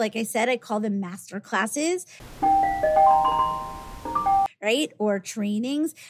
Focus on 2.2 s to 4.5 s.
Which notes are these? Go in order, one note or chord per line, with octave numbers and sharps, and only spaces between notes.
D#4 A#4 G5
F5
D#5
G5
C6
A#5
D#4 A#4 A#5 C6
C6
D#4 A4 C5 A#5
D6
G5